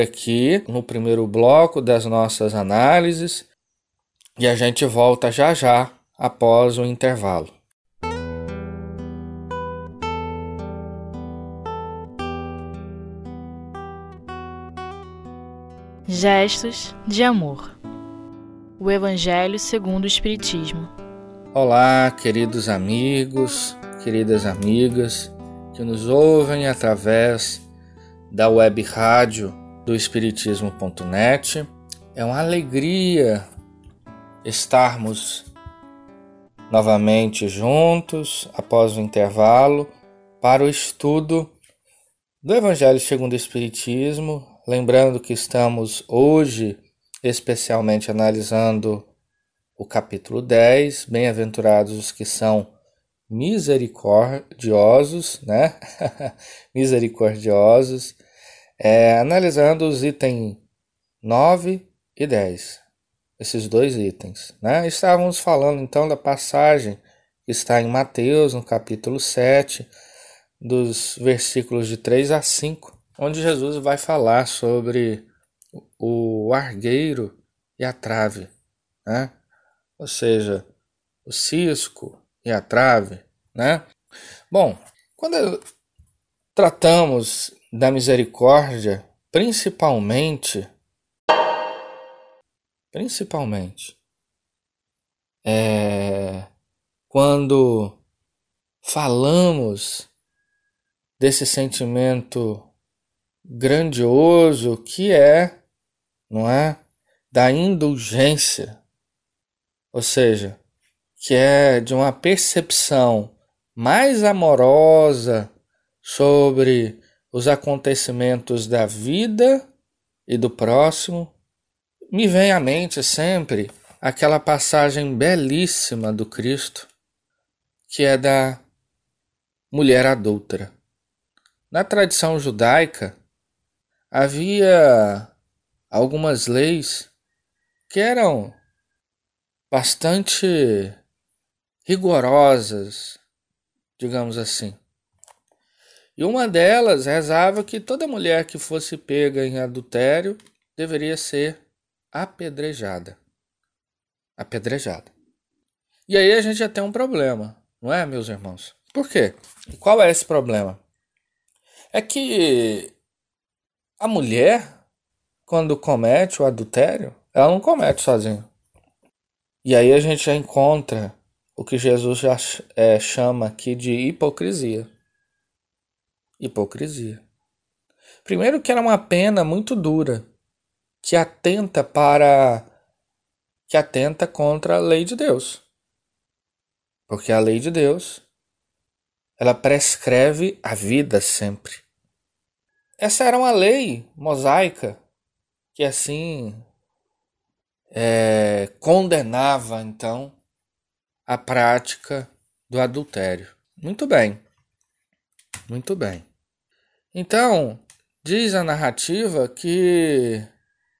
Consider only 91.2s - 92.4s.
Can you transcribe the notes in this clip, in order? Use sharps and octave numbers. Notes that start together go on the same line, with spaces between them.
C5 D#5 A#5